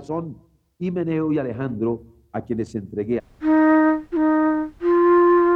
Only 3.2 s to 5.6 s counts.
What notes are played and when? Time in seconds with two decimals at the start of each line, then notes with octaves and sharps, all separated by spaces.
3.42 D#4
4.12 F4
4.16 D#4
4.82 F4